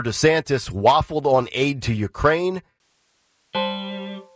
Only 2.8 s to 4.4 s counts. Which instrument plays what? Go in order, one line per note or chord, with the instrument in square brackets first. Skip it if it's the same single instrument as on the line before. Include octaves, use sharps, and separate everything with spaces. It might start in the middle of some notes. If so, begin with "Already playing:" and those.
[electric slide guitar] G3 [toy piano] C5 A5 C6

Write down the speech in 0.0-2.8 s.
DeSantis waffled on aid to Ukraine